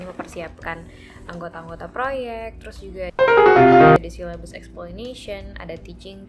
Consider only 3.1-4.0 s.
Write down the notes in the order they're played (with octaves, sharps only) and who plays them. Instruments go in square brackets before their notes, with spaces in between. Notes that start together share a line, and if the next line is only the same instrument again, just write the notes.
[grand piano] C5
A#4
G#4
F#4
C3 F4
F4
D#3